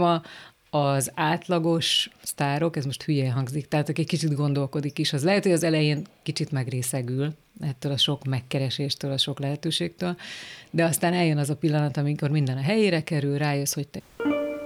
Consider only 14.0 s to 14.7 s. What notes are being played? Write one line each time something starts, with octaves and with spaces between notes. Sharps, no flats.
A#4
D4
D5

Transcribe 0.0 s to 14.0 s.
a, az átlagos sztárok, ez most hülyén hangzik, tehát aki kicsit gondolkodik is, az lehet, hogy az elején kicsit megrészegül ettől a sok megkereséstől, a sok lehetőségtől, de aztán eljön az a pillanat, amikor minden a helyére kerül, rájössz, hogy te